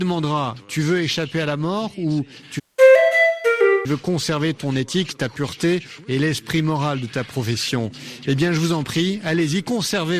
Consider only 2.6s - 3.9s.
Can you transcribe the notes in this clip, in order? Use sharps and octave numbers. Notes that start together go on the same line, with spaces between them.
C5
E5
E5
A#4
G4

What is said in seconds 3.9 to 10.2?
veux conserver ton éthique, ta pureté et l'esprit moral de ta profession. Eh bien, je vous en prie, allez-y, conservez